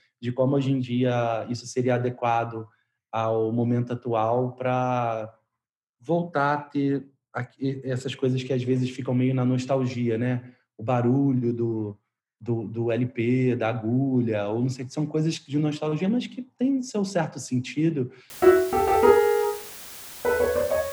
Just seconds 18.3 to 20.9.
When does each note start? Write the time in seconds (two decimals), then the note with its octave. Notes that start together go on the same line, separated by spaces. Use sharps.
18.42 E4 F#4
18.73 G4 A4
18.87 G4 A4
19.03 G#4 A#4
20.25 A4 B4
20.40 B4 C#5
20.55 C5 D5
20.70 C#5 D#5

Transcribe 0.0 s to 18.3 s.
de como hoje em dia isso seria adequado ao momento atual para voltar a ter essas coisas que às vezes ficam meio na nostalgia, né? O barulho do, do, do LP, da agulha, ou não sei, que são coisas de nostalgia, mas que tem seu certo sentido